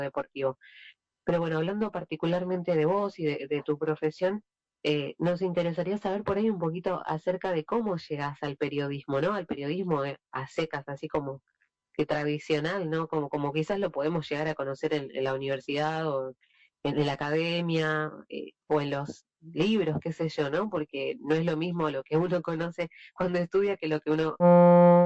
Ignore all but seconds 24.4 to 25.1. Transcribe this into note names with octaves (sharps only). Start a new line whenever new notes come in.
F3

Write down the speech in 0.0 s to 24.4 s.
deportivo. Pero bueno, hablando particularmente de vos y de, tu profesión, eh, nos interesaría saber por ahí un poquito acerca de cómo llegas al periodismo, ¿no? Al periodismo a secas, así como que tradicional, ¿no? Como, como quizás lo podemos llegar a conocer en, la universidad o en, la academia eh, o en los libros, qué sé yo, ¿no? Porque no es lo mismo lo que uno conoce cuando estudia que lo que uno